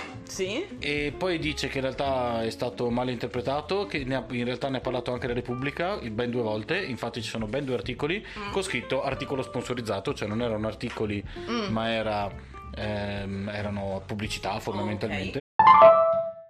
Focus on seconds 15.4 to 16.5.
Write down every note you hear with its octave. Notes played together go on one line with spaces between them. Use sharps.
A5
C6
D6
E5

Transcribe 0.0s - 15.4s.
Sì. E poi dice che in realtà è stato mal interpretato, che ha, in realtà ne ha parlato anche la Repubblica ben due volte, infatti ci sono ben due articoli mm. con scritto articolo sponsorizzato, cioè non erano articoli mm. ma era, ehm, erano pubblicità fondamentalmente.